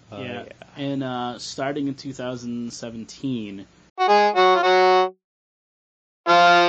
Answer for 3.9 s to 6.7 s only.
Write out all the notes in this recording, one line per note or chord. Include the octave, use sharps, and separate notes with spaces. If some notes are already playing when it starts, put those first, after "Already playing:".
F#4
G#3 G#4
F#3 F#4
F4
F#3 F#4
F3 F4